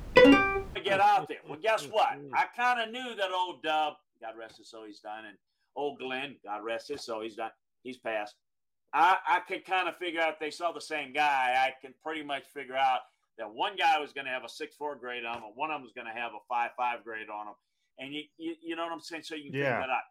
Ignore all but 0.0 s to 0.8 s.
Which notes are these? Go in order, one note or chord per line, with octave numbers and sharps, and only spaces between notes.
B4
C#4
G4